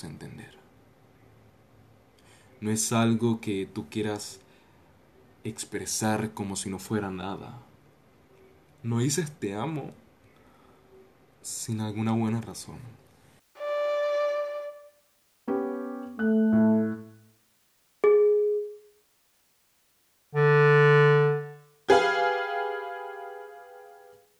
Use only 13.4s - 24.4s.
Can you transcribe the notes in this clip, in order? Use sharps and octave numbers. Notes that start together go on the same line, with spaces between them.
D5
B3 C#4 G4
A3 F#6
A2
G#4
D3
G4 G#4 B4 F5